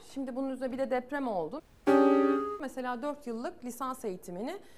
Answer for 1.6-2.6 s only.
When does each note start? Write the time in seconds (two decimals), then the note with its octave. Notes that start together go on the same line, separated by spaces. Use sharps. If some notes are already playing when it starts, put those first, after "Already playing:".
1.87 C#4 D4 G4 G#4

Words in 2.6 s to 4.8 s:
Mesela 4 yıllık lisans eğitimini